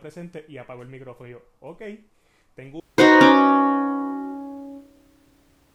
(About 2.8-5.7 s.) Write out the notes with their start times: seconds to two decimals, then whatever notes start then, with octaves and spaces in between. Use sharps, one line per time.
2.98 D#4 F#4 B4 C5
3.21 C#4 D6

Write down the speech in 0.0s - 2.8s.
presente y apagó el micrófono. Y yo, ok, tengo